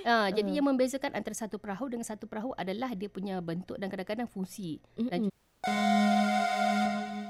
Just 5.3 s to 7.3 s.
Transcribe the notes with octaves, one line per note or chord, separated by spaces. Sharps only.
G#3 F5 F#5